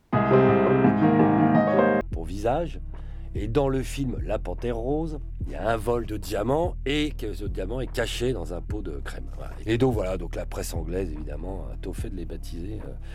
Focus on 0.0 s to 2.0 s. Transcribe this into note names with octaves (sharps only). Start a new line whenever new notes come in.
C2 G#3 G#4
C3 G3 C4
C2
C3 G3 C4
G#2
D#3 A#3
G#2 G3 G4
D#3 A#3
G#2 D#5
C#5
G3 A#3 C5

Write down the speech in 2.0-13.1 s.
pour visage. Et dans le film La Panthère Rose, il y a un vol de diamants et que ce diamant est caché dans un pot de crème. Et donc voilà, donc la presse anglaise évidemment a tôt fait de les baptiser euh,